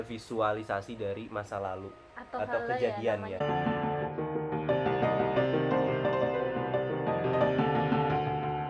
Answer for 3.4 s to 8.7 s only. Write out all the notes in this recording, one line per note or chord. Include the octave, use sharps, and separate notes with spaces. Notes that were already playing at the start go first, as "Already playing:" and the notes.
Already playing: D2 D3 D5
F2
D3
D3
D#2
D#3
D#3
D#2
C3 D5
C2
C2 D#5
C2
C3 D5
D#3
C2 C5
C3
C2 D5
C5
C2 D5
B4
B2 C5
C2
C3 D5
D#3
F2 D#5
C3
D#5
D#2 D5
D3
D#2
D3
D2
D2
D2